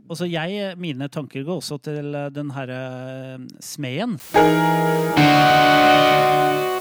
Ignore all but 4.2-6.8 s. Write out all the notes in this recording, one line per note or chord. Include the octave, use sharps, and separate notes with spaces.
E3 D#4 G#4 A#4
D3 F#4 C5 D5 D#5 F#5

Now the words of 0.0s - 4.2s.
også jeg, mine tanker går også til den herre smeden